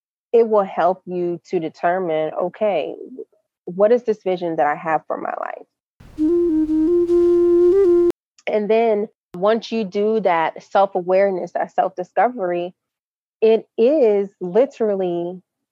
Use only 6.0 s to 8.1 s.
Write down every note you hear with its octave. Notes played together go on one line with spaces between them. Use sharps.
D#4
F4
D#4
D#4
F4
F4
G4
F4